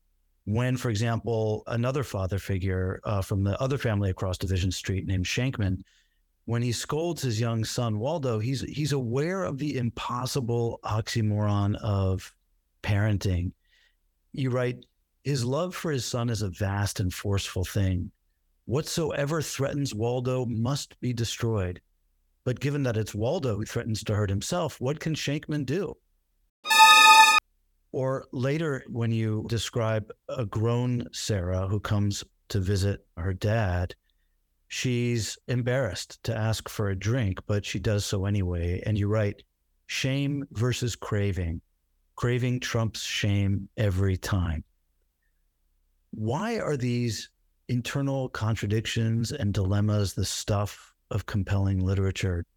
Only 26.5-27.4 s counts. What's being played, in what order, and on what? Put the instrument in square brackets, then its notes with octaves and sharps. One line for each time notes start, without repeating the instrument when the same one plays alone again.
[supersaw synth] A5 [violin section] D#6